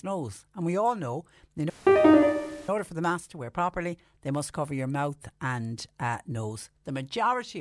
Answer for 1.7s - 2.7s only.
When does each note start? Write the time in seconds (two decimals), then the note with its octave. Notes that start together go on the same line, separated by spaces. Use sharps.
1.87 G4
1.95 D#5
2.04 D#4
2.13 D4
2.22 D5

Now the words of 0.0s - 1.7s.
nose. And we all know, in